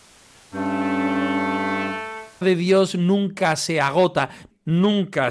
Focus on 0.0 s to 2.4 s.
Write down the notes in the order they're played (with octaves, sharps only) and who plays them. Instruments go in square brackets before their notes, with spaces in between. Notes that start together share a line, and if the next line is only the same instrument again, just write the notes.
[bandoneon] G2 [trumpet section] A3 [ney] C#4